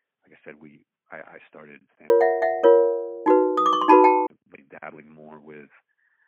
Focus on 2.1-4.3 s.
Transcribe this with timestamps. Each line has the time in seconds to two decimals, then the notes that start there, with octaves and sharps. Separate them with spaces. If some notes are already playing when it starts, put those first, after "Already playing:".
Already playing: F4 A#4 C#5
2.21 E5 F#5
2.42 E5 F#5
2.63 F4 A#4 C#5
3.26 D#4 F#4 B4
3.57 D#6
3.66 D6
3.73 C#6
3.81 C6
3.88 D#4 F#4 B4 A5 B5
4.04 G5 A5